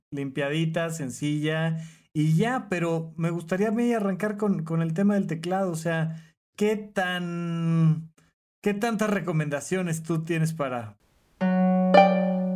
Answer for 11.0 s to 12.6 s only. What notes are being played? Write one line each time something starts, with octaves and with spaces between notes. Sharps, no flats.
F#3
D5 G5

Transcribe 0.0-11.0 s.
limpiadita sencilla y ya, pero me gustaría a mí arrancar con, con el tema del teclado, o sea, ¿qué tan... ¿Qué tantas recomendaciones tú tienes para,